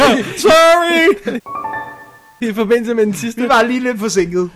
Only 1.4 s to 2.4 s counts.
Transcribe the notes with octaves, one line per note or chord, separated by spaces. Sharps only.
C#6
D6
A5
A6